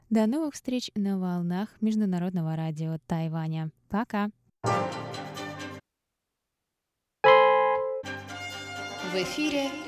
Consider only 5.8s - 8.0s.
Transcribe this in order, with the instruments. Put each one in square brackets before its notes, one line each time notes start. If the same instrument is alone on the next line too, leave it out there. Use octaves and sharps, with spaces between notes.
[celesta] A4 C5 E6 [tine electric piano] G#5 B5 C6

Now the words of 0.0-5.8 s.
До новых встреч на волнах Международного радио Тайваня. Пока! В